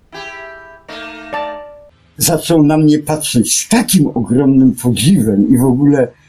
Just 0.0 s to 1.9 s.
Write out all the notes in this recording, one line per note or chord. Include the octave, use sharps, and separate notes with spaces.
E4 G4 G#4
A3 A#3 D#4
D5 A5